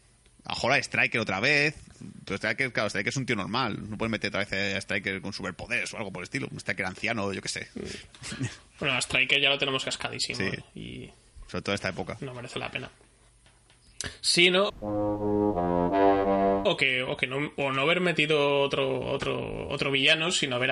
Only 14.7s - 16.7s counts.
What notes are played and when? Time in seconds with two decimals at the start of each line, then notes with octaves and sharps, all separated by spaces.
14.81 G#2
15.16 G#2
15.52 F2
15.88 G2
16.23 G2